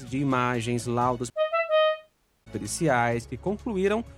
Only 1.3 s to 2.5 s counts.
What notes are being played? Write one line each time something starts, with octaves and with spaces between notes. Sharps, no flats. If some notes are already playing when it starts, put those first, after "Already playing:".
D#5
E5
D#5